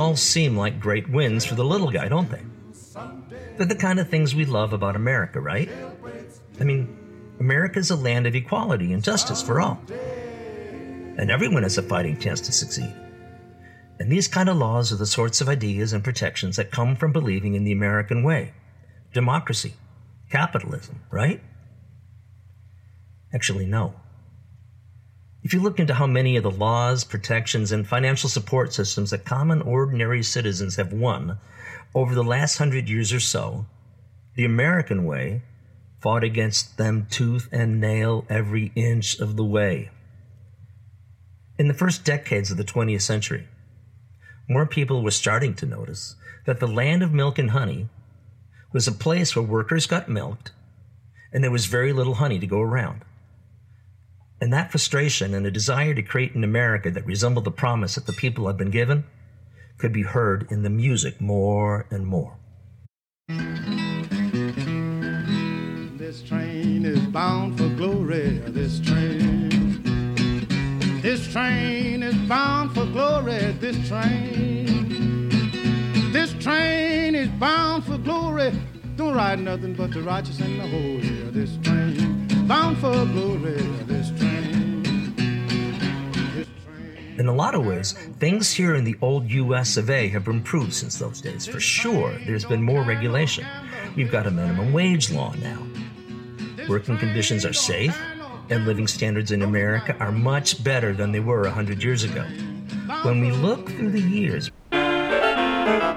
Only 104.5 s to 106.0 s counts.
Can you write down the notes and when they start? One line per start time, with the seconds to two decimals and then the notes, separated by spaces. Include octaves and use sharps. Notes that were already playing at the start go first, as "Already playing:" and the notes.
104.73 D3 F4
105.10 F3 A#3 D4 G4 A4 C#5
105.21 C#4 G4 A4 E5 F5
105.37 F3 A3 A#3 C4 F4
105.65 D#3 E3 G#3 A3
105.81 D2 E3 F3 E5